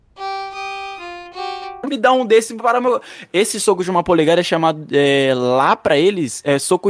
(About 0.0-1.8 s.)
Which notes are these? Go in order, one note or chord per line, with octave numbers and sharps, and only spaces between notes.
G4
G4 D#6
F4
F#4 G4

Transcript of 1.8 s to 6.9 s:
me dá um desse para meu. Esse soco de uma polegada é chamado é, lá pra eles, é soco